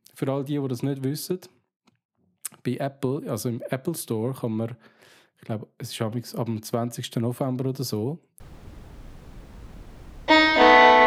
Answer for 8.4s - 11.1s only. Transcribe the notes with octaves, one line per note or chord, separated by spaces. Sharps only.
D#4
A3 B3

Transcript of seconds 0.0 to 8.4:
für all die, die das nicht wissen, bei Apple, also im Apple Store kann man, ich glaube, es ist ab dem 20. November oder so,